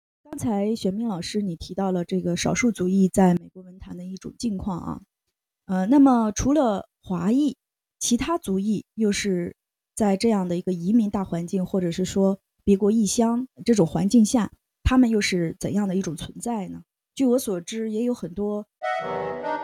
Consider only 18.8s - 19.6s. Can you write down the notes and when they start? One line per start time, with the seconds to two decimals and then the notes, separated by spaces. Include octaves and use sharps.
18.83 D#5 E5 F#5
19.00 E2 C3 D#3 E3 F#3
19.42 D4 D#4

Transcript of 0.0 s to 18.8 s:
刚才玄明老师你提到了这个少数族裔在美国文坛的一种境况啊，呃，那么除了华裔，其他族裔又是在这样的一个移民大环境，或者是说别国异乡这种环境下，他们又是怎样的一种存在呢？据我所知，也有很多。